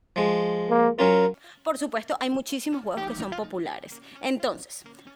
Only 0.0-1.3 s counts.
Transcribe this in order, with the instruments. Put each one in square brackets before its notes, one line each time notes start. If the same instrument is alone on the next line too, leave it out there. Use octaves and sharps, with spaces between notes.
[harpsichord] F3 G#3
[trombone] A#3
[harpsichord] F#3 C#4 F4 [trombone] A#4